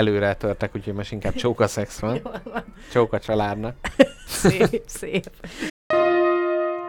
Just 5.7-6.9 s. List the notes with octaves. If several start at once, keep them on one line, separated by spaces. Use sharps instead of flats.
F4 D#5